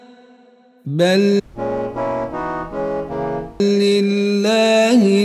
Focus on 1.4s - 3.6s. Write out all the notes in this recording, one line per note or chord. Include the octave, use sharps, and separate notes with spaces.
A#2 G#3 C#4
B2 A#3 C#4 E4
E3 B3 D#4 F#4
E3 G#3 C#4
C#3 E3 A#3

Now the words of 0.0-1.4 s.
بل